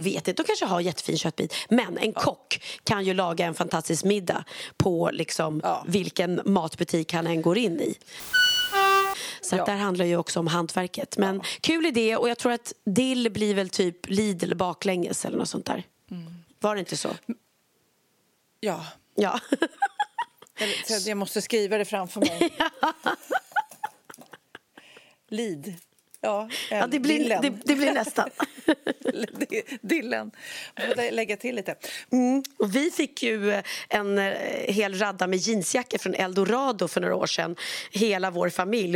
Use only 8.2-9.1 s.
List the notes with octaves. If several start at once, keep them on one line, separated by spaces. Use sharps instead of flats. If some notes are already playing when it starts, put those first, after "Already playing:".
F#6
G4